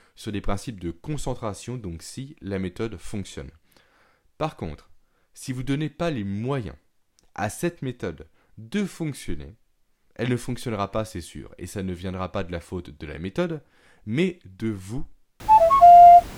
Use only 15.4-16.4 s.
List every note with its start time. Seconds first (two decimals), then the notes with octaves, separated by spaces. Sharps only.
15.48 A5
15.59 E5
15.70 C#6
15.81 F5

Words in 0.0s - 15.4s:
sur des principes de concentration, donc si la méthode fonctionne. Par contre, si vous ne donnez pas les moyens à cette méthode de fonctionner, elle ne fonctionnera pas, c'est sûr, et ça ne viendra pas de la faute de la méthode, mais de vous